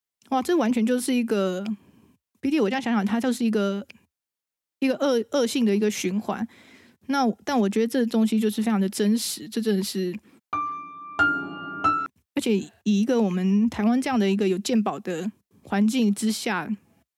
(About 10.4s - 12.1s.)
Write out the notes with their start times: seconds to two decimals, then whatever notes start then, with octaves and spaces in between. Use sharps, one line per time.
10.53 D6
11.19 F6
11.84 E6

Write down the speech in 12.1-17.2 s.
而且以一个我们台湾这样的一个有健保的环境之下，